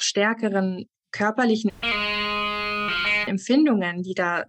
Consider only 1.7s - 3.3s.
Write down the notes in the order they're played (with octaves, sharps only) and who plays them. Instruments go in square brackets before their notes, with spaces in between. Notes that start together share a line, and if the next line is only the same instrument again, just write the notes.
[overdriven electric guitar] A#3
G#3
F3
G#3